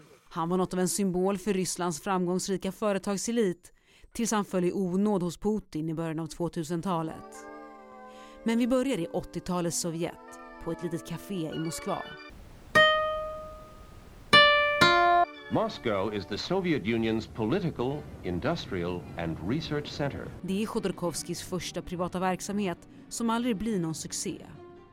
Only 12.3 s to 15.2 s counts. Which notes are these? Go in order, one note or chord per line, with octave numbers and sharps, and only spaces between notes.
D#5
D5
F4